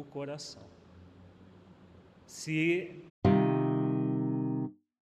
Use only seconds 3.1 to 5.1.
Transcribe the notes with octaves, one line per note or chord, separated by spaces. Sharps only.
C3 D#3 G3 F4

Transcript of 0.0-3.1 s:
coração. Se